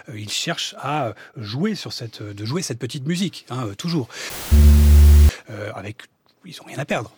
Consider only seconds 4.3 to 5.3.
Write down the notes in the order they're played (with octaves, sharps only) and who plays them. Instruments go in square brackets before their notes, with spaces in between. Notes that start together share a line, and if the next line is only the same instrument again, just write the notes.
[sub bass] D2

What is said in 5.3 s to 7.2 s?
euh, avec ils ont rien à perdre.